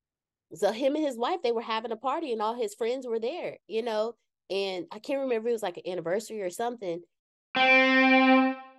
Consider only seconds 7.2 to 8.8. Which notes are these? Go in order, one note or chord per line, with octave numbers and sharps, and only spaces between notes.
C4